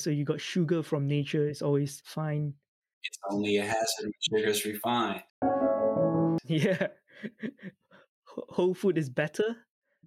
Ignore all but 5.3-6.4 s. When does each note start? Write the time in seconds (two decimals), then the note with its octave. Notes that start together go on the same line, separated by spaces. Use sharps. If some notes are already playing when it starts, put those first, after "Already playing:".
5.42 C#4 F#5
5.60 C#4 E5
5.78 A3 C#5
5.96 E3 C#5
6.14 E3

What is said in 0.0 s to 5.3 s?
So you got sugar from nature is always fine. It's only a hazard when sugar's refined.